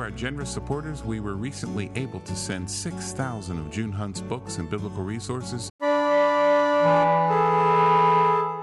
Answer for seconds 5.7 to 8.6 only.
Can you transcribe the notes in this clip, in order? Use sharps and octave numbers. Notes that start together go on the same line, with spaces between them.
D4 D5 B5
E3
G#4 A4